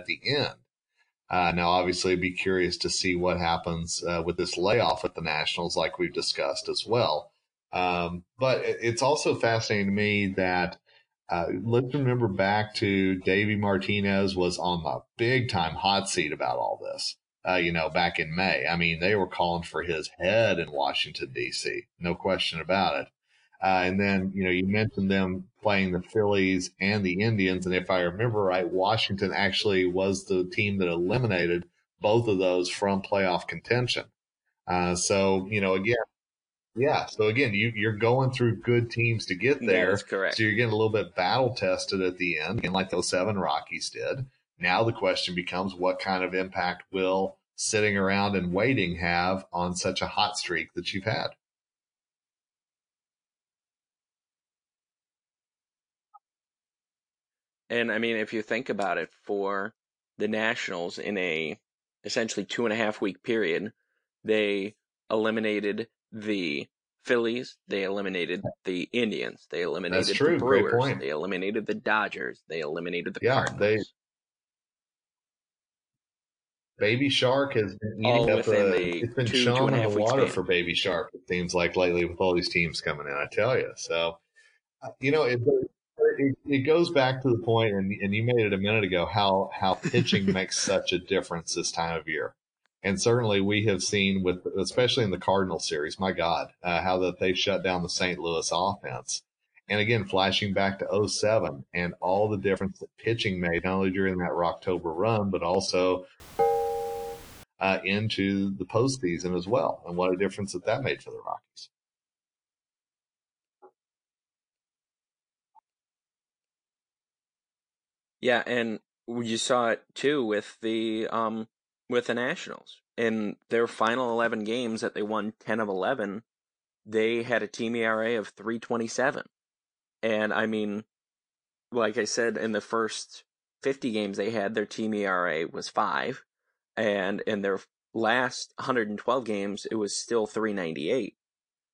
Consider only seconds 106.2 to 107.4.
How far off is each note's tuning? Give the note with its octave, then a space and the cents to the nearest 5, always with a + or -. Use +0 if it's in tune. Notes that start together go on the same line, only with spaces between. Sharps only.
A#4 +0 C#5 +0 G5 +40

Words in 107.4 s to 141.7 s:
uh, into the postseason as well. And what a difference that that made for the Rockies. Yeah, and you saw it too with the um with the Nationals in their final 11 games that they won 10 of 11, they had a team ERA of 327. And I mean, like I said, in the first 50 games they had, their team ERA was 5. And in their last 112 games, it was still 398.